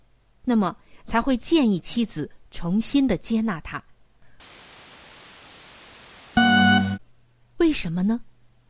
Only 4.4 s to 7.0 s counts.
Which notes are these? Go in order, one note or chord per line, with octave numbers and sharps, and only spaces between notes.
G2 A#3 F#5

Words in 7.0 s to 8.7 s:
为什么呢？